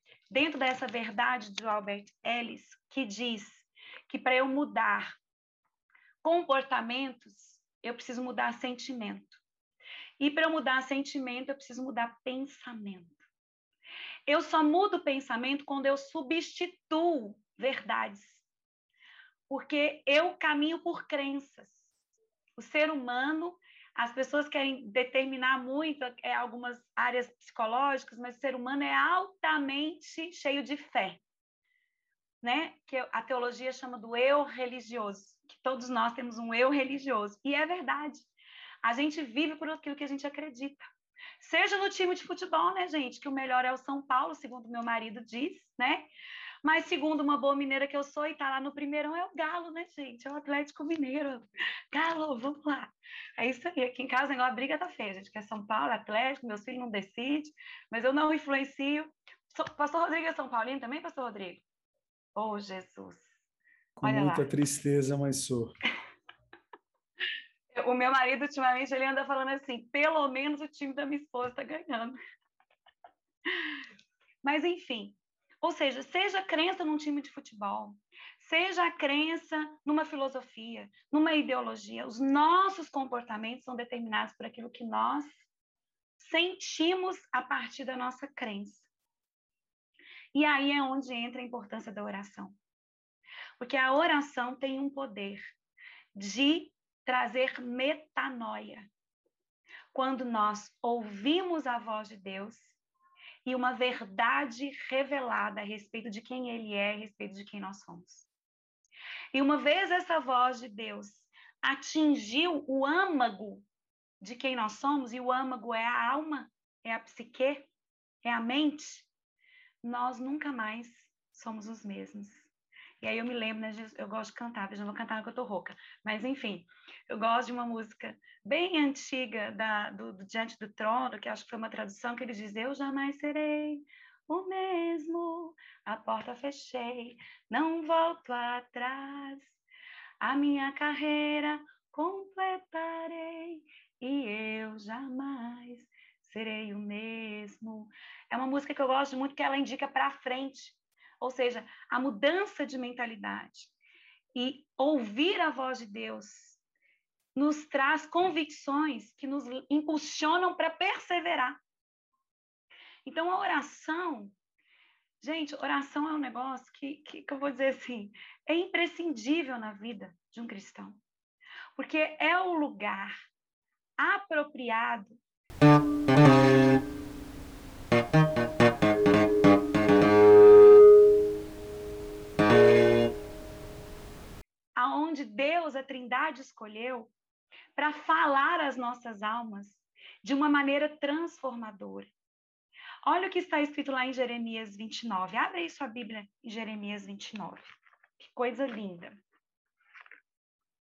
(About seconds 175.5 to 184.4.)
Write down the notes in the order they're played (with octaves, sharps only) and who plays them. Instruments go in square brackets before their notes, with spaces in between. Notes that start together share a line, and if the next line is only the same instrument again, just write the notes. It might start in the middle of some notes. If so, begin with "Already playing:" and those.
[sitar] D3
C3
D3
C3
A#2
D#3
A#2
A#2
G#2
G2
G#2
G2
G#2
G2
G#2
G#2
A#2